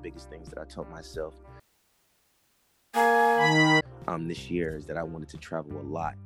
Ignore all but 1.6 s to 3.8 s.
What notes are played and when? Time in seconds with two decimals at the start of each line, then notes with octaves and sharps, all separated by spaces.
2.95 A#3 G#5
3.38 D#3 B5